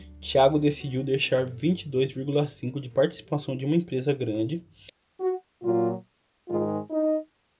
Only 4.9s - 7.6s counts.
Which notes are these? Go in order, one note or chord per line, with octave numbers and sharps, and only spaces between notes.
F#4
A#2 F#3 F4
G#2 D#3 G#3 F4
D#4